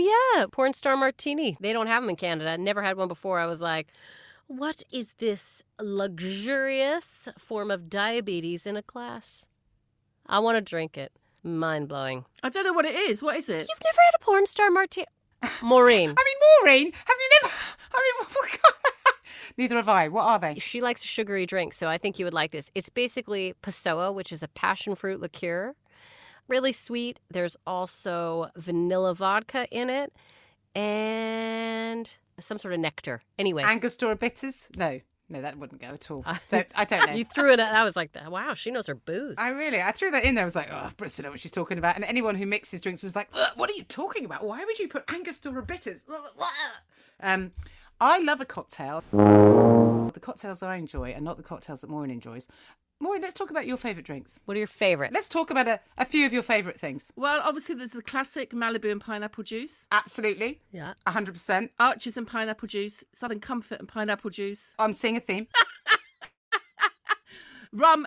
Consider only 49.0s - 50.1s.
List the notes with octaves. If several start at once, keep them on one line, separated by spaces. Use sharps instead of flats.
G#2
A#2